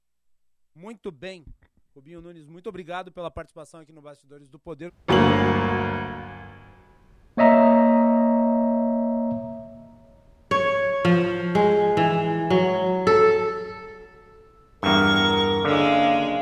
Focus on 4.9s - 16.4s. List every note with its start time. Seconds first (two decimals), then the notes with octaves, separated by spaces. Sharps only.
5.08 G1 D2 F#3 A#3 F#7
7.37 A#3 C#5 D#5 E5 A#5
10.51 C#5
11.05 F3
11.55 G#3
11.97 E3
12.50 F#3
13.07 A4
14.83 E2 G2 A#4 C#6
15.65 F#1 D3 G#3 C#5 F5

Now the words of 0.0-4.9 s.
Muito bem. Rubinho Nunes, muito obrigado pela participação aqui no Bastidores do Poder.